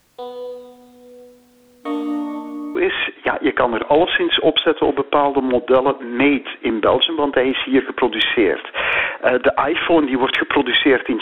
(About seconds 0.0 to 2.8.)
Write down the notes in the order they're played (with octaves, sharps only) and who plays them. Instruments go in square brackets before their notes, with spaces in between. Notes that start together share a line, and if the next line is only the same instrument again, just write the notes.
[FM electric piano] B3
[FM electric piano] A#3 D#5 C#6 [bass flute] D4